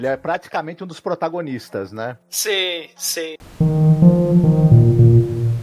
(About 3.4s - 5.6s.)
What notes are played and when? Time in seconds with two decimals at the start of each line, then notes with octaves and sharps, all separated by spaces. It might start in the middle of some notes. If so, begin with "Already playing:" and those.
3.60 D#3
4.02 F3
4.44 D#3
4.71 A#2
4.99 A#2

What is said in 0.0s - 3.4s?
Ele é praticamente um dos protagonistas, né? Sim, sim.